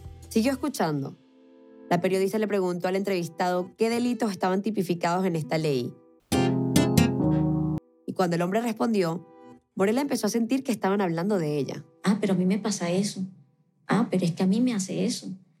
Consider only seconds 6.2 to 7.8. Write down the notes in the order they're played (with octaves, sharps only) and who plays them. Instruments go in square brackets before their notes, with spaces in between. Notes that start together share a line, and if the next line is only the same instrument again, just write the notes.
[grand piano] C3 F3 G#3 C4 [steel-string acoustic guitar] F4 G4
[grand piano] C3 F3 G#3 C4 [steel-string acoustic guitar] D4 E4
[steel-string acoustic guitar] A#3 C4
[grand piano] D#2 D#3 F#3